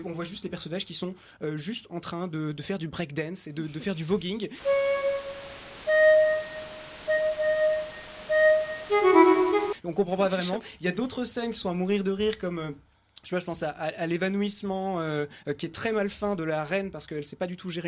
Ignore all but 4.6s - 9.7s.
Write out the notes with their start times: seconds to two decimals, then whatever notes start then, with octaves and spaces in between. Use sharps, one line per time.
4.65 C#5
5.87 D#5
7.08 D#5
7.38 D#5
8.29 D#5
8.90 G#4
9.02 F#4
9.14 E4
9.25 F#4
9.52 G#4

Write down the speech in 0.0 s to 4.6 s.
on voit juste les personnages qui sont euh, juste en train de, de faire du breakdance et de, de faire du voguing.